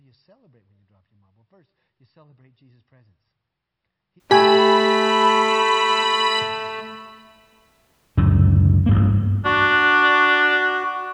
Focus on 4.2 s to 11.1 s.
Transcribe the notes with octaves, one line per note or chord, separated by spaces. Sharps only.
A3 G4 G#5 B5
C#2 F#2 A2 D3
A1 G2 A#3
D4 F#4